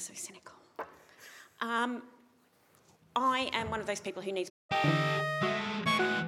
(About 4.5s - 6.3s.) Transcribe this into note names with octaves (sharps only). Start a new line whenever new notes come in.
G4 A4 D#5 G5
D3 E3 D4
G#3 A3 F#4 E5
E3 G#3 A3 C#6
F#4 F#5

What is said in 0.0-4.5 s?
so cynical. Um, I am one of those people who needs